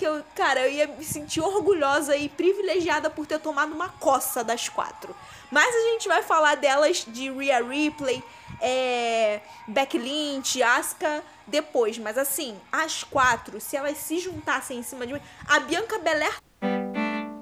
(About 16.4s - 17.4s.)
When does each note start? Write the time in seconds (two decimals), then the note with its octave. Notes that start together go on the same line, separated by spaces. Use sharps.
16.61 G3 B3
16.95 A3 D4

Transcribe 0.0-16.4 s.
eu, cara, eu ia me sentir orgulhosa e privilegiada por ter tomado uma coça das quatro. Mas a gente vai falar delas de Rhea Ripley, é, Becky Lynch, Asuka depois. Mas assim, as quatro, se elas se juntassem em cima de mim. A Bianca Belair